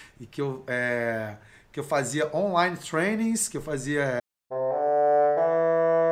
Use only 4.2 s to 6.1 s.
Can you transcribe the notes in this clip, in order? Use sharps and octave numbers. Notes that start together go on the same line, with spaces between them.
C3
D3
E3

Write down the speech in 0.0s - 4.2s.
E que eu, é, que eu fazia online trainings, que eu fazia